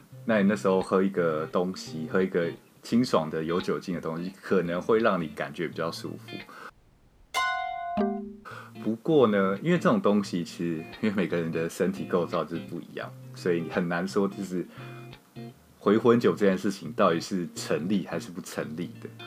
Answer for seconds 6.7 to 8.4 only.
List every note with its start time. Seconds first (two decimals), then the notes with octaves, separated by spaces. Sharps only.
7.34 F5 F#5 C6
7.97 G#3 A#3 G4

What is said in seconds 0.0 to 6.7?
那你那时候喝一个东西，喝一个清爽的有酒精的东西，可能会让你感觉比较舒服。